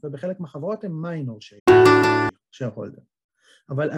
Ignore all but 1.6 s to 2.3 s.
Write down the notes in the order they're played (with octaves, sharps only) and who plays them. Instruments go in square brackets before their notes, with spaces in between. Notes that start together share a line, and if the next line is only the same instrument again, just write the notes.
[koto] A2 [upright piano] F#4
[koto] D4
D4